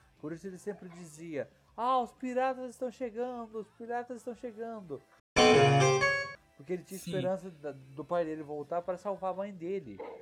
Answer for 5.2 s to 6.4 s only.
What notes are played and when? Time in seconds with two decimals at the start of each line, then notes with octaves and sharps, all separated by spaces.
5.37 B1 B2 B3 C4 G5 D6
5.53 A#2 C#3
5.80 G4 C5
6.01 C#5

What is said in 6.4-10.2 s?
Porque ele tinha Sim. esperança da- do pai dele voltar para salvar a mãe dele.